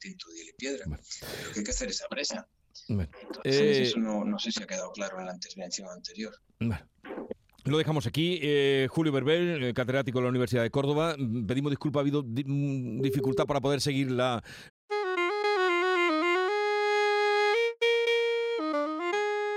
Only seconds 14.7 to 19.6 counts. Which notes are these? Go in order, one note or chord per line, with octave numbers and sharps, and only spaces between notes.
G#4
F#4
F4
G#4
G#4
F#4
F4
F#4
F4
D#4
F4
F#4
G#4
A#4
A#4
A#4
D#4
D4
D#4
F4
G#4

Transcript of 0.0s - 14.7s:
Tinto de y Piedra. Pero que hay que hacer esa presa. Entonces, eh, eso no, no, sé si ha quedado claro en la intervención anterior. Lo dejamos aquí. Eh, Julio Berbel, eh, catedrático de la Universidad de Córdoba. Pedimos disculpas, ha habido mm, dificultad para poder seguir la,